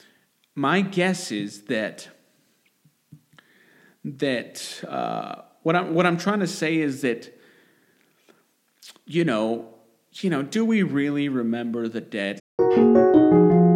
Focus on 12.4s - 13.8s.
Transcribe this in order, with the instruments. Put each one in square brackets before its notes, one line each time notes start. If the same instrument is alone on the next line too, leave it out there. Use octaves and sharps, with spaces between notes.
[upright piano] F#4 [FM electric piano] A#4
[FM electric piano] A#3 [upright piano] G#4
[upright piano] F#4 [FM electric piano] C#5
[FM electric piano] D#4 [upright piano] F#4
[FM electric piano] F3 [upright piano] G#4
[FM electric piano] F3 [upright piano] F4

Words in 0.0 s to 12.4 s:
my guess is that that uh, what I'm what I'm trying to say is that you know, you know, do we really remember the dead?